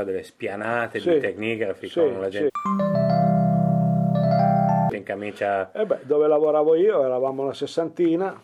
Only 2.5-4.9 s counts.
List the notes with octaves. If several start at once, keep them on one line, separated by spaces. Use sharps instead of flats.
D6
G3 C6
E3 D5
C3 E5
E3 F5
G3
C3
E3
C3
C3
G3
C3
D5
C3 E5
F5
G3 G5
G3
E3 A5